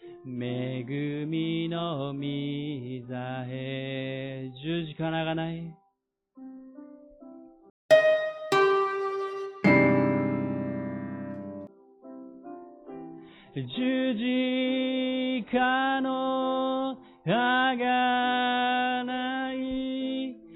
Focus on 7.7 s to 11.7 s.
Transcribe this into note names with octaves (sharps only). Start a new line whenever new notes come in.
D#5
G4
G2 C3 E3 G3 G#3 D#4 E4 C7